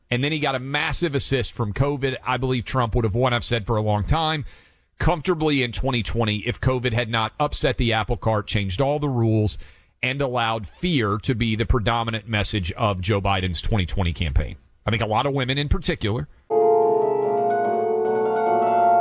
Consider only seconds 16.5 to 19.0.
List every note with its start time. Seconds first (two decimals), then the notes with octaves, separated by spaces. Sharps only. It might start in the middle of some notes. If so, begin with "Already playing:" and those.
Already playing: A#2 D3 F3 A3 G#4 C#5
16.61 A#4
16.82 C3 D#3 G#3 A#4
17.01 E5
17.22 A#2 F3 G#3 F5
17.37 F#5
17.50 F#5
17.64 A2 F#3 A3 F#5
18.05 B2 F#3 A3 F#5
18.15 F#5
18.25 F5
18.36 F#5
18.46 A#2 F#3 A3 F#5
18.62 E5 F5